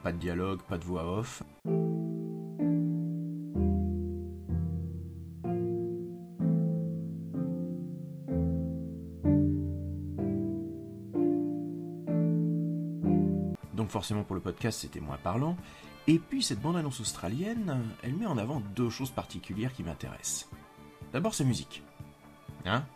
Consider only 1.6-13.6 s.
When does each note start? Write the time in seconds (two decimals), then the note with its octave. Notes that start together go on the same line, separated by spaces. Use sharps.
1.65 E3 A3 E4 G4
2.59 E3 A#3 D4
3.54 E2 C3 G3 A#3 F4
4.49 F2 C3 E3 A#3
5.44 A2 F3 A#3 F4
6.39 G2 E3 A3 C4
7.34 D3 F3 C4
8.28 E2 E3 A3 C4
9.23 F2 D3 G3 D4
10.18 A2 G3 A#3 E4
11.13 E3 A#3 D4 F4
12.07 E3 A3 D4
13.02 F2 E3 G3 D4 F4